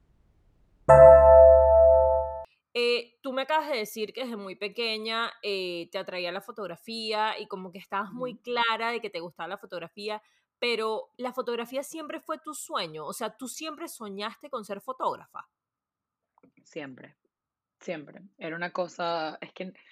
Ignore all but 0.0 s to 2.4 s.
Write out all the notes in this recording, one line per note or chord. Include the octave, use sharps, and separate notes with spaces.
C#2 C5 E5 A5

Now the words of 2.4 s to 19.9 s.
Eh, tú me acabas de decir que desde muy pequeña eh, te atraía la fotografía y como que estabas muy clara de que te gustaba la fotografía, pero la fotografía siempre fue tu sueño, o sea, tú siempre soñaste con ser fotógrafa. Siempre, siempre. Era una cosa, es que